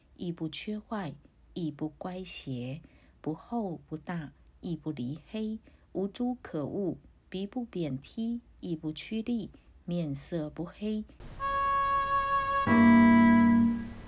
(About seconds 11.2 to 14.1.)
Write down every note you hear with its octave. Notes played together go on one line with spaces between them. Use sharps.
C#5
G2 A#3 E4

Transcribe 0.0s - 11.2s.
亦不缺坏，亦不乖斜，不厚不大，亦不离黑，无诸可恶。鼻不扁梯，亦不趋利，面色不黑，